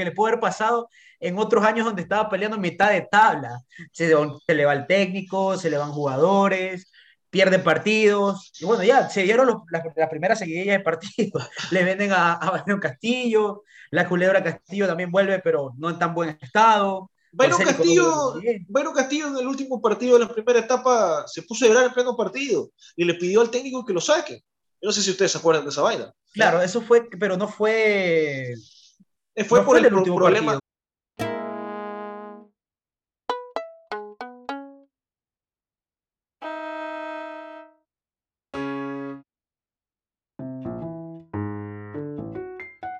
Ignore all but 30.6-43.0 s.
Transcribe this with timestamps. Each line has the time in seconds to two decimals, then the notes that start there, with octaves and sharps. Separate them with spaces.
31.19 G#3 A#3 E4
33.29 B4
33.56 E5
33.92 G#3
34.21 B3
34.49 C#4
36.42 D#4 E5
38.54 C#3 C#4
40.39 C3
40.65 A#1
40.82 E3
41.33 G#2
41.94 D3
42.18 A1
42.35 F#4
42.60 C7
42.83 F#5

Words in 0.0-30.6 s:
le puede haber pasado en otros años donde estaba peleando en mitad de tabla. Se, se le va el técnico, se le van jugadores, pierde partidos. Y bueno, ya se dieron las, primeras seguidillas de partidos. Le venden a, a Castillo, la culebra Castillo también vuelve, pero no en tan buen estado. Bueno Castillo, bueno, Castillo en el último partido de la primera etapa se puso a llorar en pleno partido y le pidió al técnico que lo saque. Yo no sé si ustedes se acuerdan de esa vaina. Claro, eso fue, pero no fue. Eh, fue por el, último problema.